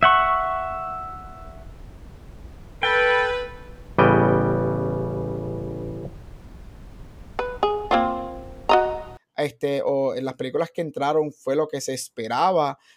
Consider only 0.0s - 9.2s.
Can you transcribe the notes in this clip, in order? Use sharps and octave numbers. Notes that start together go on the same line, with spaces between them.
E5 F#5 C#6
A4 B4 G5
A1 C#3 G3 B3 D#5 G5
B4
G#4
A#3 C4 F4
F#4 D#5 A#5